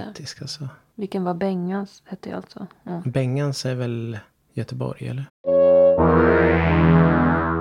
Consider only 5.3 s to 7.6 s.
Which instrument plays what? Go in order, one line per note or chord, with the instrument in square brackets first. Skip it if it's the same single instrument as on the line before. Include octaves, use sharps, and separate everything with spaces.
[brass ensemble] F2 C#5
[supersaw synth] E2 [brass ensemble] F3 D#4 A#4
[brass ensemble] D3 G#3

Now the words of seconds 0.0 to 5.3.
Gigantisk alltså. Vilken var Bengans? Hette jag alltså. Ja, Bengans är väl Göteborg eller?